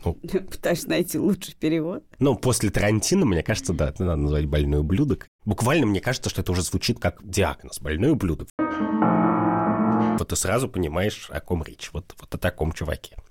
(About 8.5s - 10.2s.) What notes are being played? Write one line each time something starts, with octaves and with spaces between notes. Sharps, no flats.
D#4
A3
A#1
A2
D#4
A3
A#2